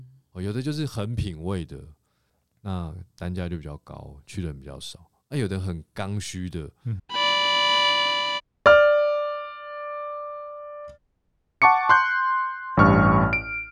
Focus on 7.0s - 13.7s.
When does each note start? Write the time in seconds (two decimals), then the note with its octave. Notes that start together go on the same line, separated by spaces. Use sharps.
7.13 D5 B5
8.66 D5 F6
11.62 F#5 A5 C#6 D6 C#7
11.89 C6 F#6 G6
12.77 A1 G2 C#6 F6
13.33 D7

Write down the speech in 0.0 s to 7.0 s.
哦，有的就是很品味的。那单价就比较高，去的人比较少。那有的很刚需的，